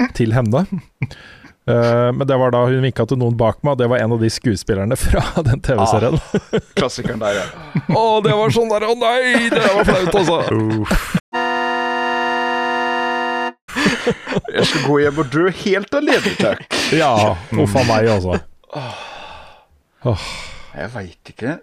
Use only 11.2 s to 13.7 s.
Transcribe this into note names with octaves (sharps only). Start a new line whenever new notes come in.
B3 F4 A#5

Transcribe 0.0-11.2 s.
til henne. Uh, men det var da hun vinka til noen bak meg, og det var en av de skuespillerne fra den TV-serien. Klassikeren der, ja. Å, det var sånn der, å nei, det var flaut, altså.